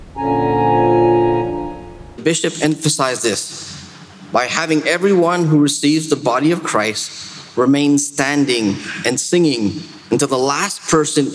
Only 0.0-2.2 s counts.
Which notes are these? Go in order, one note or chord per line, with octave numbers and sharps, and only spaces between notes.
A#2 D3 F3 C#4 G#5 A#5